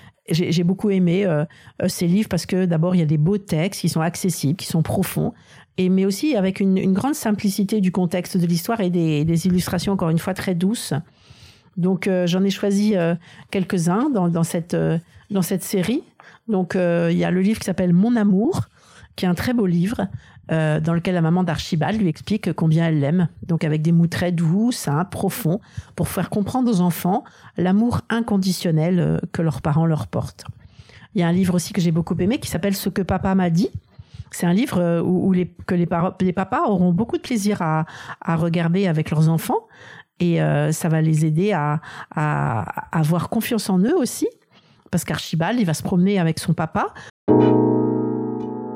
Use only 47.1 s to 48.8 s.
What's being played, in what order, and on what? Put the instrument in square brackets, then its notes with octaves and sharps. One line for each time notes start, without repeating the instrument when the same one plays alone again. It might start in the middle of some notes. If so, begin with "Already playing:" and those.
[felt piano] B2 A3 D#4 G#4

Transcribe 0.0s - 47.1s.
j'ai beaucoup aimé euh, euh, ces livres parce que d'abord il y a des beaux textes qui sont accessibles, qui sont profonds, et mais aussi avec une, une grande simplicité du contexte de l'histoire et des, des, illustrations encore une fois très douces. Donc euh, j'en ai choisi quelques-uns dans, dans, cette dans cette série. Donc il y a le livre qui s'appelle Mon amour, qui est un très beau livre euh, dans lequel la maman d'Archibald lui explique combien elle l'aime, donc avec des mots très doux, simples, profonds, pour faire comprendre aux enfants l'amour inconditionnel euh, que leurs parents leur portent. Il y a un livre aussi que j'ai beaucoup aimé qui s'appelle Ce que papa m'a dit. C'est un livre euh, où, les, que les, les, papas auront beaucoup de plaisir à, à regarder avec leurs enfants et ça va les aider à, à, à avoir confiance en eux aussi parce qu'Archibald, il va se promener avec son papa